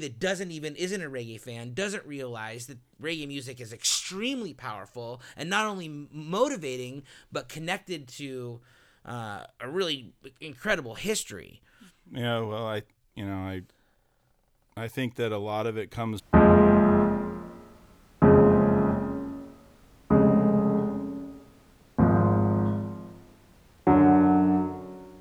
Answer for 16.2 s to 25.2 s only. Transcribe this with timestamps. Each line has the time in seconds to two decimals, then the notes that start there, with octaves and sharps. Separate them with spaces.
16.33 F#1 F2 F3 G#3
18.22 F#1 F2 C#3 F3 G#3
20.10 F1 F2 C#3 G#3
21.99 G#1 G#2 F3
23.87 F#2 D3 F#3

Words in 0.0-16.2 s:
that doesn't even isn't a reggae fan doesn't realize that reggae music is extremely powerful and not only motivating but connected to uh, a really incredible history. Yeah, well, I you know I I think that a lot of it comes